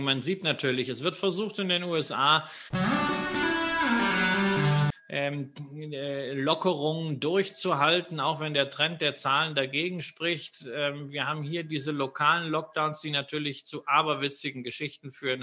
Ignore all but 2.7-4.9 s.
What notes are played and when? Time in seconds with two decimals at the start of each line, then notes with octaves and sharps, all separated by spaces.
2.74 F#3
2.91 D4
3.09 F#4
3.35 D4
3.43 E4
3.87 A#3
3.99 G3
4.11 F#3
4.34 G3
4.56 D3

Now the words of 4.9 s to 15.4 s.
ähm, äh, Lockerungen durchzuhalten, auch wenn der Trend der Zahlen dagegen spricht. Ähm, wir haben hier diese lokalen Lockdowns, die natürlich zu aberwitzigen Geschichten führen.